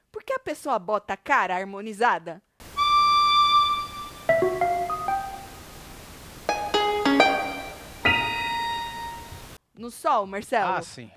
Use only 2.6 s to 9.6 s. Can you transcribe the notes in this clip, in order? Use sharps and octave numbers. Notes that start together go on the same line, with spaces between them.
D6
E5
F#4
F5
D#6
G5
G#5
G#4
C#4
G5
A#5 B6 D#7 F7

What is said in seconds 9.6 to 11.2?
no sol, Marcelo? Ah, sim.